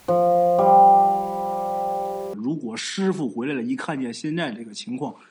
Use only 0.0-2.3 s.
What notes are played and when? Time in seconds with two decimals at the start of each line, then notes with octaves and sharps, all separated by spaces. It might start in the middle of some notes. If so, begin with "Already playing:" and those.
0.08 F3
0.59 G3